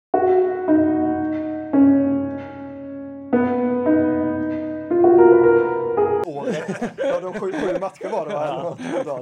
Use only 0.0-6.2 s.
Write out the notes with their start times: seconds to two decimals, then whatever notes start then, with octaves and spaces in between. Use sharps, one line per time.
0.14 F#4
0.68 D#4
1.73 C#4
3.33 B3
3.86 D#4
4.91 F4
5.04 F#4
5.18 A#4
5.31 B4
5.44 A#4
5.97 G#4